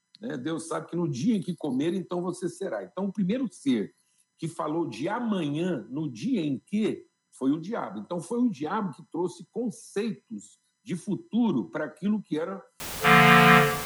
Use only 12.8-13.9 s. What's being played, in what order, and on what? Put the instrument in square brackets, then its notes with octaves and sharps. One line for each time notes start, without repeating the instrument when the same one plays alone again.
[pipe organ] D3 F3 A#3